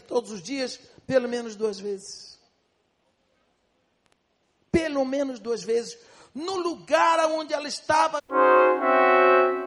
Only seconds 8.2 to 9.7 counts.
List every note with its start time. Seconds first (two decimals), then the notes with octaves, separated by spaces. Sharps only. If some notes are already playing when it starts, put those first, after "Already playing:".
8.31 C#4 D#4 F#4 G#4 C5
8.79 C4 C#4 F#4 C5 E5 G5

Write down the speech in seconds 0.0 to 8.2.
todos os dias, pelo menos duas vezes. Pelo menos duas vezes. No lugar onde ela estava